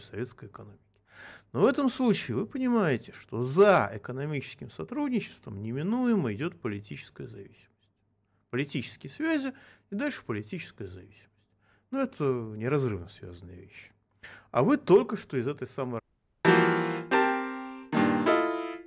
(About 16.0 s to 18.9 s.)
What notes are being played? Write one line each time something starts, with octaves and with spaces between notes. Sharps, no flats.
E3 F3 G3 A#3 F4 F#4
C4 G4 A#4 A5
G2 A#2 D#3
E4 F4 A4 D#5